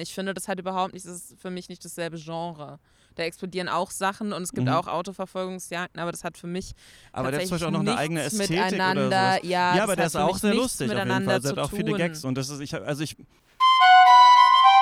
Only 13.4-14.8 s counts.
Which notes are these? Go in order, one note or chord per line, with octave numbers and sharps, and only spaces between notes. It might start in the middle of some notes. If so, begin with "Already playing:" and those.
C6
F#5
B5
C6
C6
G5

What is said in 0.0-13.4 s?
Ich finde, das hat überhaupt nicht, das ist für mich nicht dasselbe Genre. Da explodieren auch Sachen und es gibt Mhm. auch Autoverfolgungsjagden, aber das hat für mich Aber der hat zum Beispiel auch noch eine nichts eigene Ästhetik miteinander, oder so. Ja, Ja, aber der das ist auch sehr lustig auf jeden Fall. Der hat auch viele. Gags und das ist, ich, also ich,